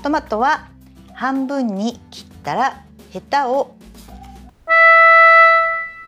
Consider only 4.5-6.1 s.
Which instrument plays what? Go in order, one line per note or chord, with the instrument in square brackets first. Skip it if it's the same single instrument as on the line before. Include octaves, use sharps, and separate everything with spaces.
[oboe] E5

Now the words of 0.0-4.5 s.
トマトは半分に切ったらヘタを